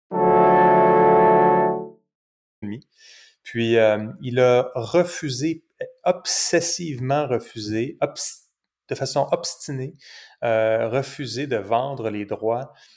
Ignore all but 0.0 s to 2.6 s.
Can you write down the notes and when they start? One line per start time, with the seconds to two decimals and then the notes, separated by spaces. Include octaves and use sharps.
0.13 D3 F3 F#3 A3 E4 A4